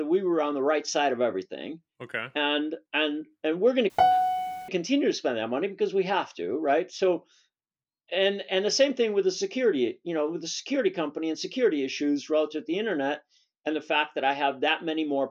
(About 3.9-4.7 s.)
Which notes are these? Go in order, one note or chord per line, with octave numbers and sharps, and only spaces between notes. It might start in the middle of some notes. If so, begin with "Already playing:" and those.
F#5